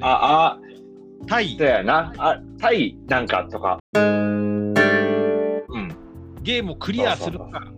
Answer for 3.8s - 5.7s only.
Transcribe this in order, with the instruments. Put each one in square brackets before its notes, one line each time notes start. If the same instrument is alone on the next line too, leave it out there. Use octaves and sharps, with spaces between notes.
[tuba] G#2 [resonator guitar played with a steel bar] G#3
[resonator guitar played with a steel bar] G3 A3 D4